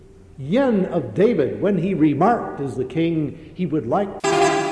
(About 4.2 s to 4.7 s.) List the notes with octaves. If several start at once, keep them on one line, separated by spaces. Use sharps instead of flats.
E4 G4
F4
E4 G4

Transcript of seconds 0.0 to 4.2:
yen of David when he remarked as the king he would like